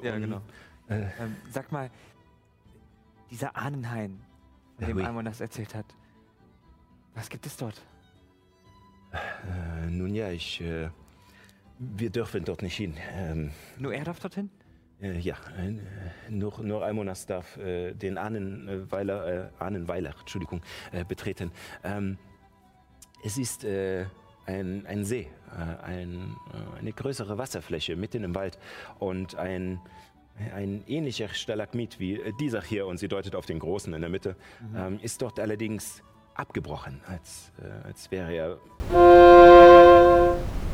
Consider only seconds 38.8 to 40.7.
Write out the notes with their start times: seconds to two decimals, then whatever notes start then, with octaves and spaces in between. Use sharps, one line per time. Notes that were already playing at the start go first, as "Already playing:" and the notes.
38.94 F4 C5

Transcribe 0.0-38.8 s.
Ja, und, genau. Äh, Ähm, sag mal, dieser Ahnenhain, von dem oui. Almon das erzählt hat, was gibt es dort? Äh, nun ja, ich. Äh, wir dürfen dort nicht hin. Ähm, Nur er darf dorthin? äh, ja, äh, nur, nur Almonas darf äh, den Ahnenweiler, Ahnenweiler Entschuldigung, betreten. Ähm, es ist ein, ein See, ein, eine größere Wasserfläche mitten im Wald und ein, ein ähnlicher Stalagmit wie äh, dieser hier, und sie deutet auf den großen in der Mitte, ähm, ist dort allerdings abgebrochen, als, äh, als wäre er